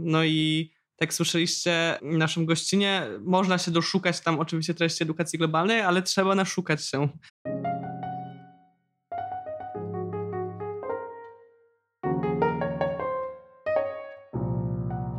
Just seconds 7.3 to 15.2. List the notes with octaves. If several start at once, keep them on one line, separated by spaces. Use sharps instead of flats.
C3 F3 G#3 C#4 D#5
F5
F#5
F#5
F5
F#5
F#5
D#5
F#5
G#2 F3 G#3 G#4
F#4
G#4
F#4
G#4
C5
A#4
D#2 C#3 F3 A#3 F#4
G#4
A#4
C#5
C#5
C5
D#5
C#5
C2 A#2 F3
F#5